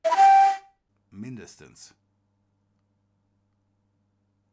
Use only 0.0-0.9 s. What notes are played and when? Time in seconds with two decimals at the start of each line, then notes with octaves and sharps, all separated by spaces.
0.05 E5
0.11 B5
0.17 G5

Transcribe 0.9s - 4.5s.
mindestens.